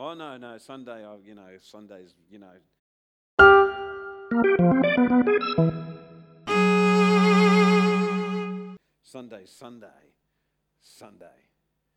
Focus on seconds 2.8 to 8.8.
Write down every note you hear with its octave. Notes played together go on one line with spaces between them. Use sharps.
G4 F6
A#3
G4
F3
C4
D5
B3
B3
G#4
E6
E3
F#3 G#4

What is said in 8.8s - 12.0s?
Sunday's Sunday. Sunday.